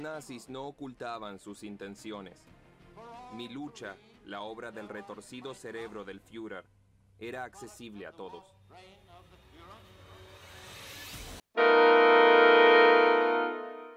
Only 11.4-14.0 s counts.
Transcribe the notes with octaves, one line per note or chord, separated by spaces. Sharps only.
A3 B3 D#4 F4 A4 A#4